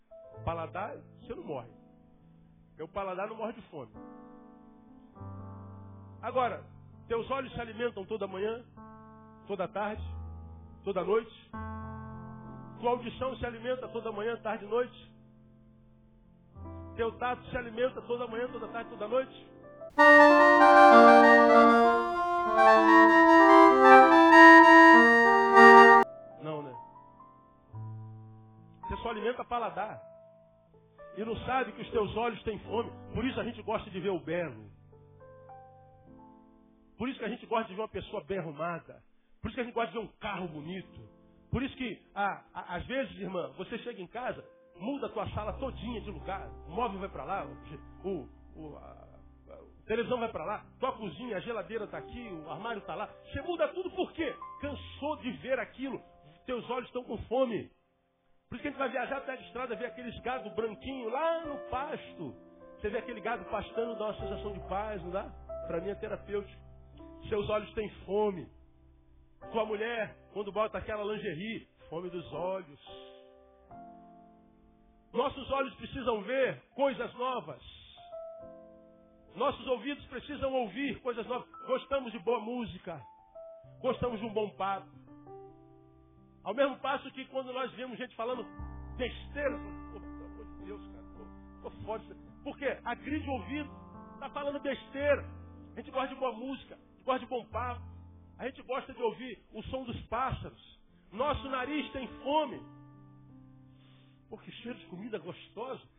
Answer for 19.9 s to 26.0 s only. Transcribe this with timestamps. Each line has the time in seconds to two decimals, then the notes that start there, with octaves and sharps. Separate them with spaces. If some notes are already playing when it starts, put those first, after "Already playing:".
19.98 D4 A#5
20.19 A5
20.29 F4
20.39 A#5
20.60 D4 G5
20.75 G5
20.91 A#3 F5
21.07 G5
21.22 D4 A#5
21.48 E5
21.53 A#3 F5
21.68 F5
21.84 F4
22.14 F4
22.46 A3
22.57 G5
22.66 A5
22.77 E4
22.87 A#5
23.08 E4 A#5
23.28 A#5
23.39 G4
23.49 C6
23.70 C4
23.84 A5
23.91 G5
24.01 E4
24.11 A5
24.31 E4 A#5
24.62 E4 A#5
24.94 A#3
25.25 G4
25.56 A#3 A#5
25.76 A#5
25.86 G4